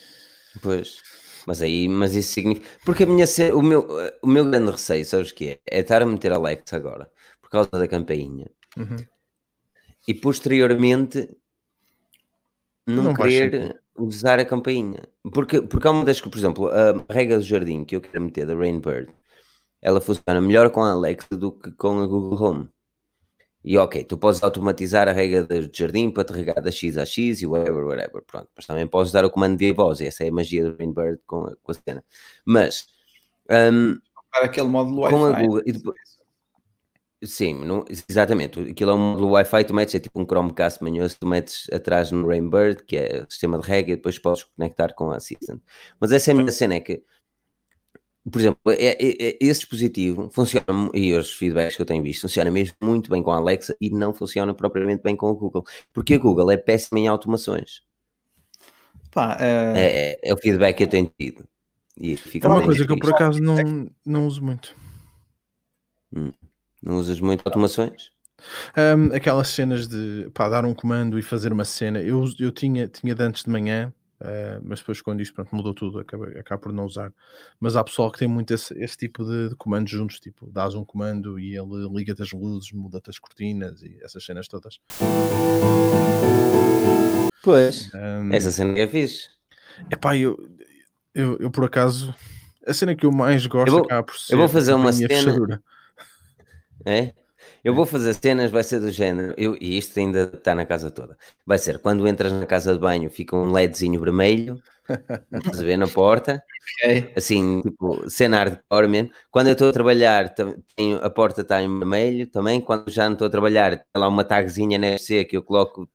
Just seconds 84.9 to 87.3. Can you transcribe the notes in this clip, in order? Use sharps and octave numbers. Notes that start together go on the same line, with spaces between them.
A2 E3 A3
A2 E3 A3
A2 E3 A3
A2 E3 A3
B2 A3 E4 A4
B2 A3 E4 A4
B2 A3 E4 A4
B2 A3 E4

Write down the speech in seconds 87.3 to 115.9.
Pois, um, essa cena é fixe. Epá, eu, eu, eu por acaso, a cena que eu mais gosto eu vou, acaba por ser eu vou fazer uma cena. Fechadura. É? Eu vou fazer cenas, vai ser do género, eu, e isto ainda está na casa toda. Vai ser quando entras na casa de banho, fica um LEDzinho vermelho, estás a ver na porta, okay. assim, tipo, cena hardcore mesmo. Quando eu estou a trabalhar, tenho, a porta está em vermelho também. Quando já não estou a trabalhar, está lá uma tagzinha na FC que eu coloco,